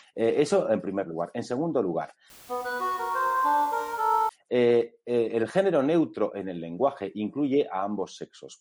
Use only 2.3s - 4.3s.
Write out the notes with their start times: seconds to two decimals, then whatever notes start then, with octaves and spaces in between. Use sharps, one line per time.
2.49 B3
2.64 B4
2.80 F#4
2.99 A#4
3.15 C5
3.44 D4
3.72 A#4
3.98 A4